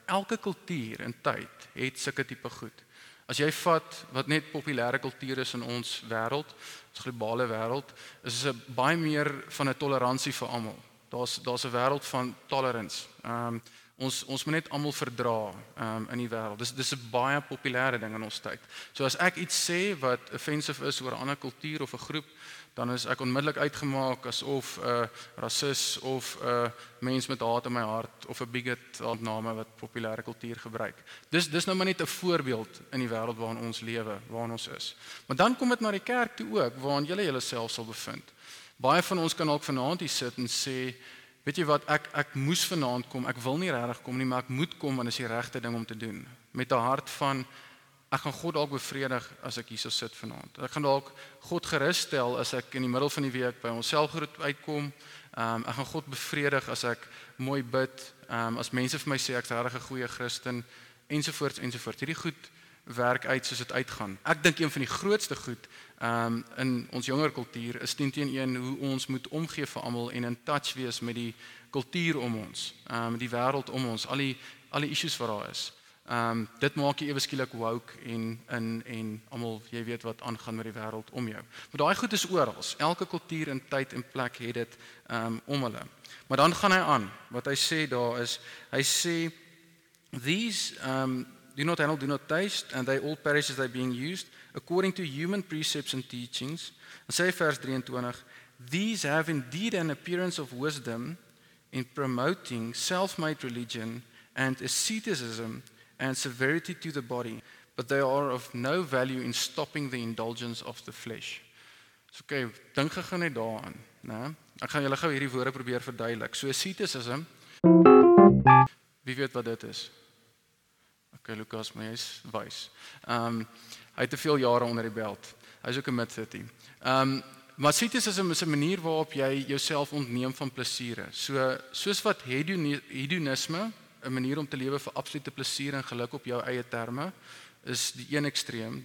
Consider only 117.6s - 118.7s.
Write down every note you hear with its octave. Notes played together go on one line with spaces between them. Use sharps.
F3 E4
C4 F#4 G#4 E6
F4
G3 G#3 F4 G4
C2
C3 G#5 A5 D6